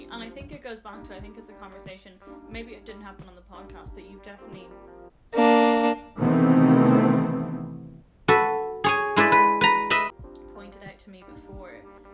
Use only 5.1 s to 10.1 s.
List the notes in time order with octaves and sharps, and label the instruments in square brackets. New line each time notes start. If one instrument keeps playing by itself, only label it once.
[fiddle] A#3 D4
[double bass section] C3 D#3 E3 A3 B3 C4
[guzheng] F#4 A4 B4
G#4 C#5 G#5
G#3 E4 B4 D5
B4
B4 A#5
B4 D#5 E5 B5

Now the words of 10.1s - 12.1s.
pointed out to me before